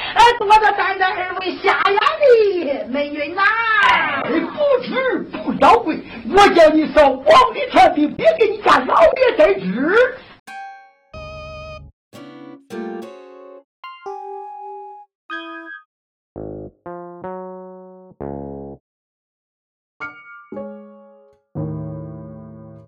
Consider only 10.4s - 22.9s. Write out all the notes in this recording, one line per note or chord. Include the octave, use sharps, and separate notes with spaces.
C#5 G5 G#5
G1 D2 C#3 D#5
C#3 B3 C#4 D4 E4
G3 A3 A#3 F4 G4 A4
C#4 F#4 G#4 A4 C5 C#5
C6 F6
G4 G#5
E4 D#6 G6 G#6
G#1
F3
F#3
C#2
D6 F6 C#7
G#3 C#5
D#2 A2 D#3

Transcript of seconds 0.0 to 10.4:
哎，多着担待二位瞎眼的美女呐，不吃不要贵，我叫你上王里传的，别给你家老爷在知。